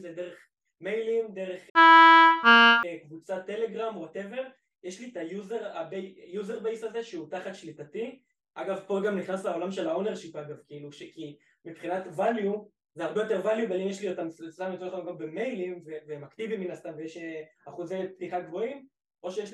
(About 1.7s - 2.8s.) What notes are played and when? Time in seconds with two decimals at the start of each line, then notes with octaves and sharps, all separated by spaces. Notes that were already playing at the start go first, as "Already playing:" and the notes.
1.76 E4
2.45 A#3